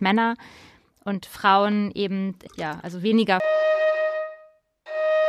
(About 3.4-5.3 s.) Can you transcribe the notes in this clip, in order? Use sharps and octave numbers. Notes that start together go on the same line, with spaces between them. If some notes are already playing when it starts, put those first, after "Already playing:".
Already playing: D#5
D#5